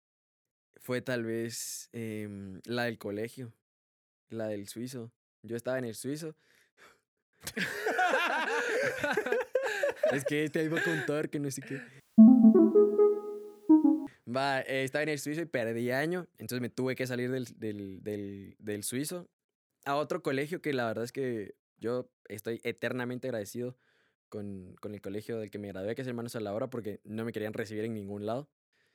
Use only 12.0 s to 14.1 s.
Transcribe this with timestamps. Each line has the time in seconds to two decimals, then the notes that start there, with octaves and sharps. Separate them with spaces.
12.18 A3
12.28 C4
12.43 A3
12.54 F#4
12.59 E4
12.75 G#4
12.98 G#4
13.69 D#4
13.84 C#4